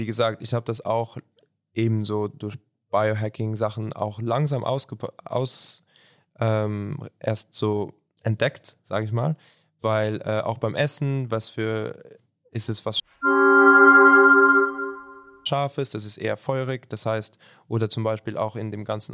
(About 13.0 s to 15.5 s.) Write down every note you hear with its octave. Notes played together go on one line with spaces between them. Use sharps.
C#4 G4 C6 F6